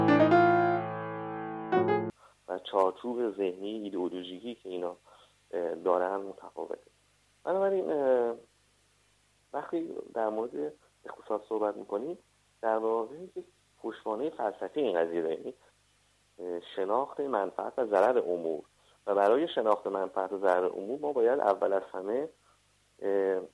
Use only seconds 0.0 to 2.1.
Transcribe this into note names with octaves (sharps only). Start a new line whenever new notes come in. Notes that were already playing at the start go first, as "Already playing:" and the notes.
Already playing: A2 E3
D4
D#4
F4
A2 F3 F#4
G#4